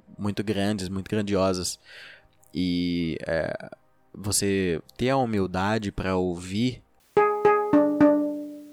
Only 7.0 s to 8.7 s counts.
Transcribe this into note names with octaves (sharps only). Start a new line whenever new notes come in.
G#4
G#4
D4
D4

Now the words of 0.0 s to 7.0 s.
muito grandes, muito grandiosas. E é, você ter a humildade para ouvir,